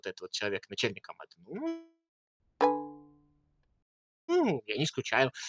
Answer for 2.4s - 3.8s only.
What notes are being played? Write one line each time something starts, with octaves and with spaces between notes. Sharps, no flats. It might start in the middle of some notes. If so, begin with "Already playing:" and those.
D3 B4 G#5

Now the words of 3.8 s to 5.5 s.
ну, я не исключаю.